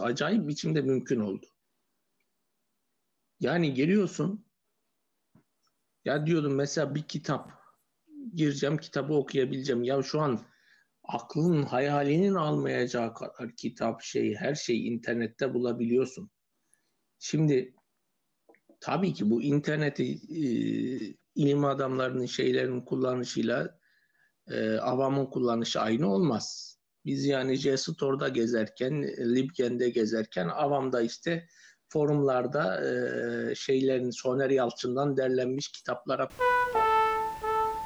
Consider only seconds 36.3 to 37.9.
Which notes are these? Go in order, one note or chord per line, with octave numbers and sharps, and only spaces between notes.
B4
A4 A5
A4